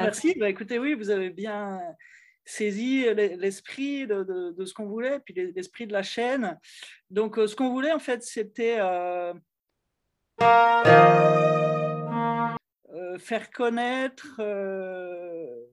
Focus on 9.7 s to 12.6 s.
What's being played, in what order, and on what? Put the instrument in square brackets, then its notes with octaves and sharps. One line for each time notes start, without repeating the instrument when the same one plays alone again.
[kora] A#3 [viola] A#4
[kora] D#3 F3 A#3 [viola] D#5
[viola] A#3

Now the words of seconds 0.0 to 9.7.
merci. Bah, écoutez, oui, vous avez bien saisi l'e- l'esprit de, de- de ce qu'on voulait, puis l'esprit de la chaîne. Donc, euh, ce qu'on voulait, en fait, c'était euh,